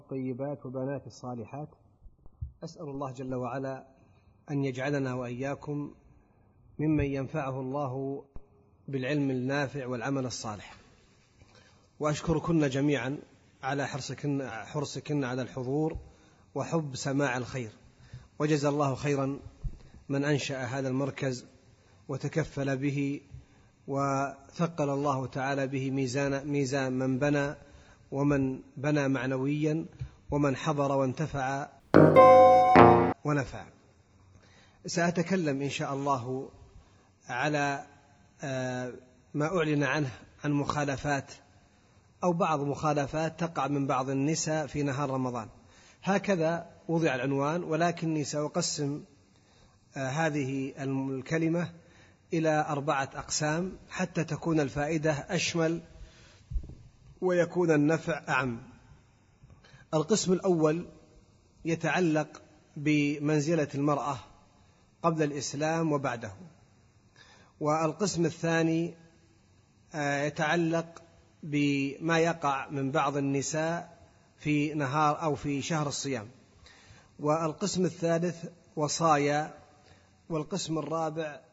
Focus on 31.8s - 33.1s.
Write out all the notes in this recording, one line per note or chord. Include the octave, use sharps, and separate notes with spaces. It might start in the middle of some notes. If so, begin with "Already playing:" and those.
G1 D#3
C5 F#5
F2 A#2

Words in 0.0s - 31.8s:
الطيبات وبناتي الصالحات أسأل الله جل وعلا أن يجعلنا وإياكم ممن ينفعه الله بالعلم النافع والعمل الصالح وأشكركن جميعا على حرصكن, حرصكن على الحضور وحب سماع الخير وجزى الله خيرا من أنشأ هذا المركز وتكفل به وثقل الله تعالى به ميزان ميزان من بنى ومن بنى معنويا ومن حضر وانتفع